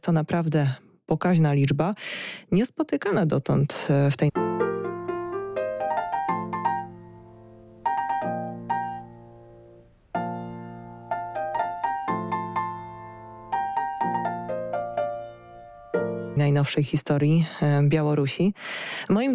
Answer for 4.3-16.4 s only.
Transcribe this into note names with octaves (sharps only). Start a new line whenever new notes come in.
A2 F3 F4 A4
G4 A#4
F4
F4
G4
C5 D#5
D#5 G5
A#5
F5 A5
G5 A#5
A2 F3 A5 C6
A5 C6
G5 A#5
G5 A#5
G5 A#5
G5 A#5
A#2 F3 D#5 G5
G5 A#5
A#2 F3 F5 A5
F5 A5
D#5 G5
A#5
F5 A5
G5 A#5
A2 F3 A5 C6
A5 C6
A5 C6
G5 A#5
G5 A#5
A#2 F3 G5 A#5
A#5
F5 A5
C5 D#5
D5 F5
D5 F5
A2 F3 A#4 D5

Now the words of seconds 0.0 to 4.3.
to naprawdę pokaźna liczba, niespotykana dotąd e, w tej